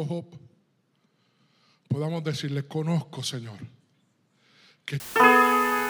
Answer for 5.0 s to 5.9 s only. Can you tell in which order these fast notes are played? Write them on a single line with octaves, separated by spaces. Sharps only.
A4 B3 G#4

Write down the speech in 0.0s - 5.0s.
Job, podamos decirle, conozco Señor, que